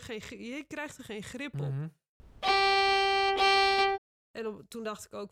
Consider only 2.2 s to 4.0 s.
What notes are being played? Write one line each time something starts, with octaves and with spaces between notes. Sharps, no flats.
G4
G4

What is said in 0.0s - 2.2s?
geen, je krijgt er geen grip op. Mhm.